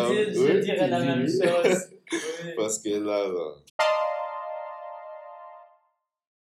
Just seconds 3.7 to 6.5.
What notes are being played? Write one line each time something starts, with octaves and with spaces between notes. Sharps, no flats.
D5 D#5 F5 A5 A#5 C6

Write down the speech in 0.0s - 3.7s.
je dirais la même dis- chose. Oui. Parce que là, là,